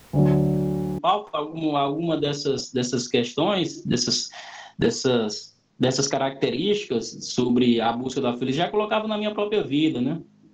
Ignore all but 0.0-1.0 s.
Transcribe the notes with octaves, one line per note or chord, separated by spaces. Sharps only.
D2 D3 F#3